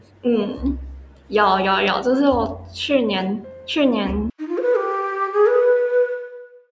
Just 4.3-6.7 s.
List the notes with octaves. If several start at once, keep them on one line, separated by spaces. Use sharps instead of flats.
D#4
F4
C5
B4
G4
G#4
B4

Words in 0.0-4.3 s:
嗯，有有有，就是我去年去年